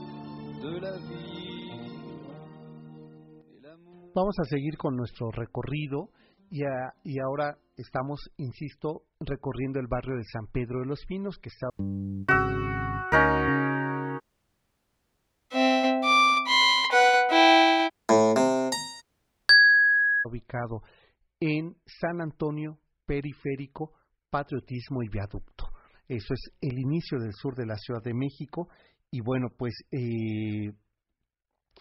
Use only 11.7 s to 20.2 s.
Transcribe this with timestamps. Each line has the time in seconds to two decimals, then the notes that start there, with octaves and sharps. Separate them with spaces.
11.79 G2
12.28 G#1 C#3 F#4 E6
13.12 D2 C#4 D#4 A#4
13.48 C#3
15.53 C4 E5
16.04 D6
16.47 B5 C6
16.92 B4 F#5
17.31 E4 G5
18.09 A2
18.36 C3
18.72 A#5
19.49 G#6